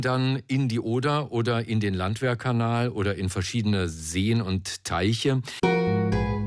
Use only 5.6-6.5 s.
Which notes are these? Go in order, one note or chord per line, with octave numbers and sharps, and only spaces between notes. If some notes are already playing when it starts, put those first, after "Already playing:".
F3 F#4 A#4
G#2
A#1 G#4 B4